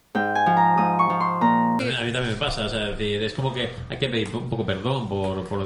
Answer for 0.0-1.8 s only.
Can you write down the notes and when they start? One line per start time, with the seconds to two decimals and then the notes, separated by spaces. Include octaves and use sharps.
0.15 G#2 G5
0.35 G#5
0.46 F3
0.57 A#5
0.77 G#2 D#6
0.99 C#6
1.10 F3
1.20 C6
1.41 A#2 A#5